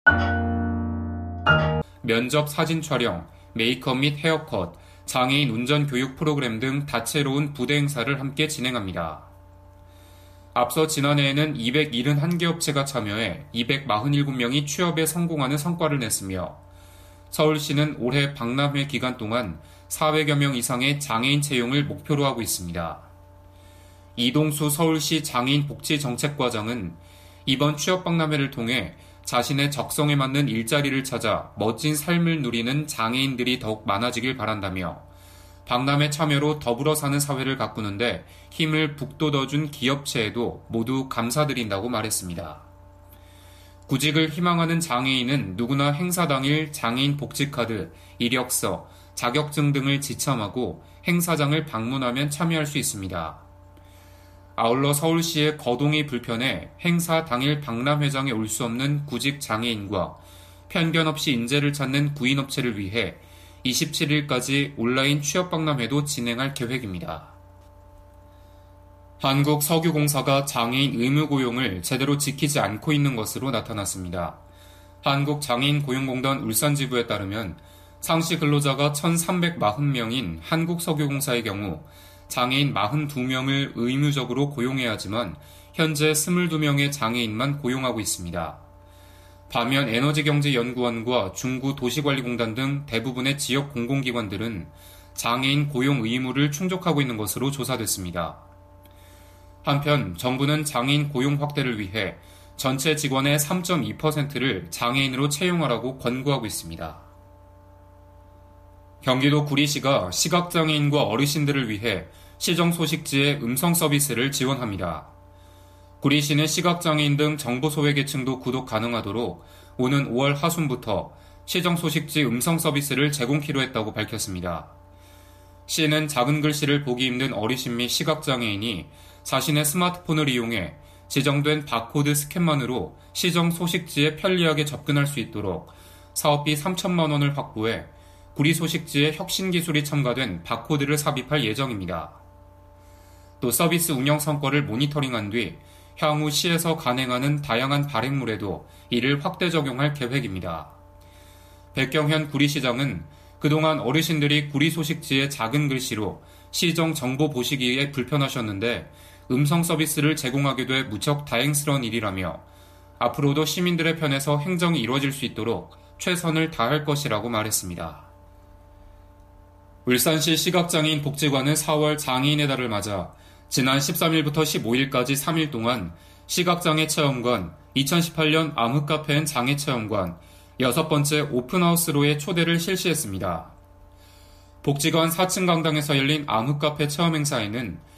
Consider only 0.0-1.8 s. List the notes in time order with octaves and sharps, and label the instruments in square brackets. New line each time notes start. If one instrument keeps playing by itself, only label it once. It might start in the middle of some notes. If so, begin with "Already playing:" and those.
[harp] F2 F3 A#3 D4 F4 [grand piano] F#6
[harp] D#2 D#3 A#3 D#4 G#4 [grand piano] F6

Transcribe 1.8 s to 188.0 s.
면접 사진 촬영, 메이크업 및 헤어컷, 장애인 운전 교육 프로그램 등 다채로운 부대 행사를 함께 진행합니다. 앞서 지난해에는 271개 업체가 참여해 247명이 취업에 성공하는 성과를 냈으며 서울시는 올해 박람회 기간 동안 400여 명 이상의 장애인 채용을 목표로 하고 있습니다. 이동수 서울시 장애인 복지정책과장은 이번 취업 박람회를 통해 자신의 적성에 맞는 일자리를 찾아 멋진 삶을 누리는 장애인들이 더욱 많아지길 바란다며 박람회 참여로 더불어 사는 사회를 가꾸는데 힘을 북돋워준 기업체에도 모두 감사드린다고 말했습니다. 구직을 희망하는 장애인은 누구나 행사 당일 장애인 복지카드, 이력서, 자격증 등을 지참하고 행사장을 방문하면 참여할 수 있습니다. 아울러 서울시의 거동이 불편해 행사 당일 박람회장에 올 수 없는 구직 장애인과 편견 없이 인재를 찾는 구인업체를 위해 27일까지 온라인 취업박람회도 진행할 계획입니다. 한국석유공사가 장애인 의무 고용을 제대로 지키지 않고 있는 것으로 나타났습니다. 한국장애인고용공단 울산지부에 따르면 상시 근로자가 1,340명인 한국석유공사의 경우 장애인 42명을 의무적으로 고용해야 하지만 현재 22명의 장애인만 고용하고 있습니다. 반면 에너지경제연구원과 중구도시관리공단 등 대부분의 지역 공공기관들은 장애인 고용 의무를 충족하고 있는 것으로 조사됐습니다. 한편 정부는 장애인 고용 확대를 위해 전체 직원의 3.2%를 장애인으로 채용하라고 권고하고 있습니다. 경기도 구리시가 시각장애인과 어르신들을 위해 시정 소식지의 음성 서비스를 지원합니다. 구리시는 시각장애인 등 정보 소외계층도 구독 가능하도록 오는 5월 하순부터 시정 소식지 음성 서비스를 제공키로 했다고 밝혔습니다. 시는 작은 글씨를 보기 힘든 어르신 및 시각장애인이 자신의 스마트폰을 이용해 지정된 바코드 스캔만으로 시정 소식지에 편리하게 접근할 수 있도록 사업비 3천만 원을 확보해 구리 소식지에 혁신 기술이 첨가된 바코드를 삽입할 예정입니다. 또 서비스 운영 성과를 모니터링한 뒤 향후 시에서 간행하는 다양한 발행물에도 이를 확대 적용할 계획입니다. 백경현 구리시장은 그동안 어르신들이 구리 소식지에 작은 글씨로 시정 정보 보시기에 불편하셨는데 음성 서비스를 제공하게 돼 무척 다행스러운 일이라며 앞으로도 시민들의 편에서 행정이 이루어질 수 있도록 최선을 다할 것이라고 말했습니다. 울산시 시각장애인 복지관은 4월 장애인의 달을 맞아 지난 13일부터 15일까지 3일 동안 시각장애 체험관, 2018년 암흑카페엔 장애 체험관, 여섯 번째 오픈하우스로의 초대를 실시했습니다. 복지관 4층 강당에서 열린 암흑카페 체험 행사에는